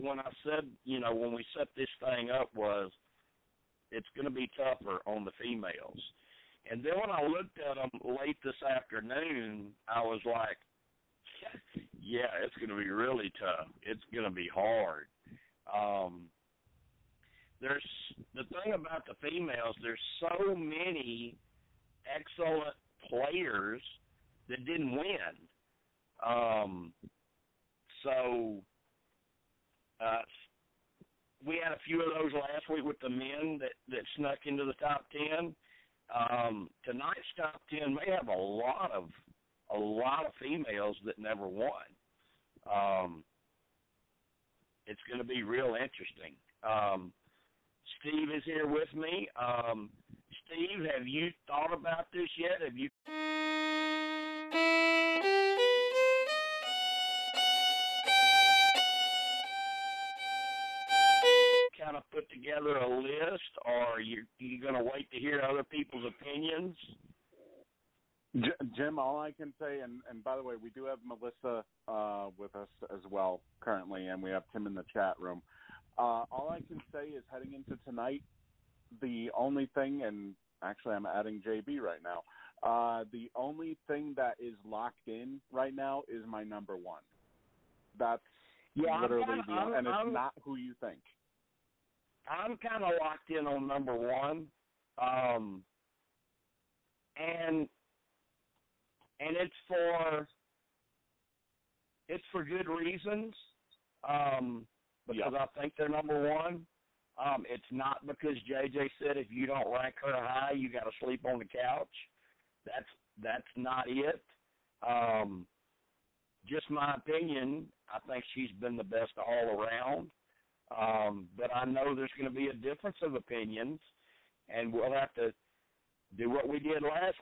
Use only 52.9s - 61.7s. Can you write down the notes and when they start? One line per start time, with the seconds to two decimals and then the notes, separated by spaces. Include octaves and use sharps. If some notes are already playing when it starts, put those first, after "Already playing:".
53.10 D#4
54.53 E4
55.22 G4
55.58 B4
55.93 C5
56.29 D#5
56.65 F#5
57.35 F#5
58.05 G5
58.76 F#5
59.47 G5
60.18 G5
60.88 G5
61.24 B4